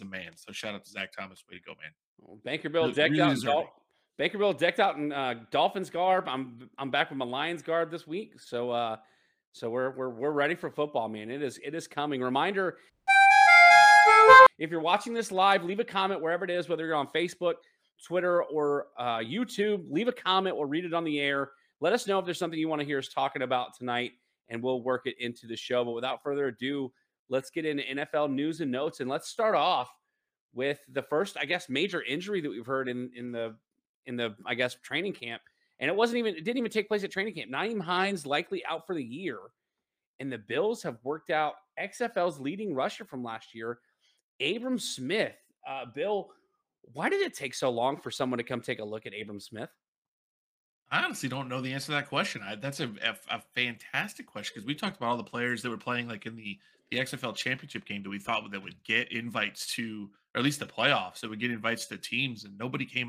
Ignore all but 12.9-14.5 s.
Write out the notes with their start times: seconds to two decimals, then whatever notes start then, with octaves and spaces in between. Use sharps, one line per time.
13.09 G5
13.30 G#5
13.47 F5
13.70 G#5
14.07 A4
14.28 C5